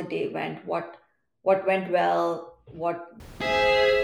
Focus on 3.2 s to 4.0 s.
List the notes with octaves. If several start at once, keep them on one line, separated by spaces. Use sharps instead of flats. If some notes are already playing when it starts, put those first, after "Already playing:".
G#4 C5 E5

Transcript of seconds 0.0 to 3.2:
day went what what went well what